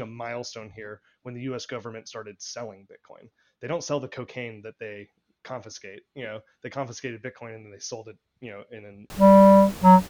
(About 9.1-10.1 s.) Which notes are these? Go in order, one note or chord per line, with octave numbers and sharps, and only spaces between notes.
G3
F#3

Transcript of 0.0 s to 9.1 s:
a milestone here when the U.S. government started selling Bitcoin. They don't sell the cocaine that they confiscate. You know, they confiscated Bitcoin and then they sold it. You know, in an